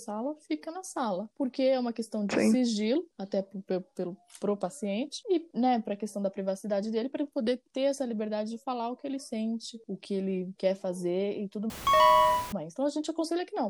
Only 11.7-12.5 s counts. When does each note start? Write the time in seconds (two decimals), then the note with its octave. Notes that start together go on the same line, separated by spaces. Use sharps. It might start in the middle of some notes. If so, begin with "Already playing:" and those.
11.87 C#6
11.93 D#5
12.00 B5